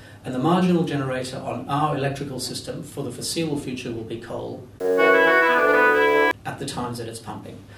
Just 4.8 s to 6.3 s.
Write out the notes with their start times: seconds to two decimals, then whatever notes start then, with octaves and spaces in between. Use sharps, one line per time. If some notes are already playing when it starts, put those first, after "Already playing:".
Already playing: F#2
4.98 E3 F#4
5.12 E4
5.26 E3 F#4
5.41 E4
5.48 B3
5.55 D2 D4
5.67 D4
5.74 B3
5.84 D2
5.94 E4
6.13 D3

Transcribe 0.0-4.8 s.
And the marginal generator on our electrical system for the foreseeable future will be coal